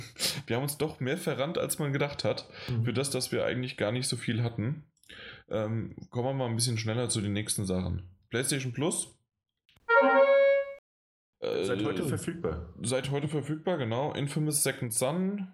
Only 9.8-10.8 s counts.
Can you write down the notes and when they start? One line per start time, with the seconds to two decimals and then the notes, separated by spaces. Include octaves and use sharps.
9.90 A#4
9.96 C#5
10.02 C4
10.08 A#4
10.14 C#5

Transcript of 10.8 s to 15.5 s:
Äh, seit heute verfügbar. Seit heute verfügbar, genau. Infamous Second Son.